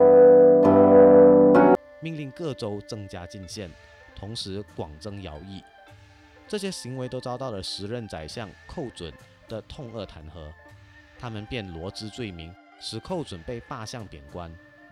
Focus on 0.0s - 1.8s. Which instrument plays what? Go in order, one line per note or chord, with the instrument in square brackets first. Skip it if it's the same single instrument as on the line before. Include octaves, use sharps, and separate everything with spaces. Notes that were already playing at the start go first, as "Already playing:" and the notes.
Already playing: [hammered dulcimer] G2 E3 B3 D4
G2 E3 B3 D4
F#3 C#4 F#4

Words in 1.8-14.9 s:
命令各州增加进献，同时广征徭役。这些行为都遭到了时任宰相寇准的痛恶弹劾，他们便罗织罪名，使寇准被罢相贬官。